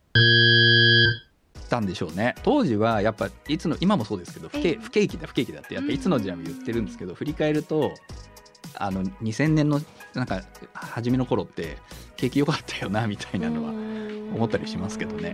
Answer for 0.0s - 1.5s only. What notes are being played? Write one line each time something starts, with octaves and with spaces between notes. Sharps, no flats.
A#2 G6 G#6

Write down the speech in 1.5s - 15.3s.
たんでしょうね。当時はやっぱいつの今もそうですけど不景不景気だ不景気だってやっぱいつの時代も言ってるんですけど、振り返ると あの2000年の なんか初めの頃って景気良かったよなみたいなのは思ったりしますけどね。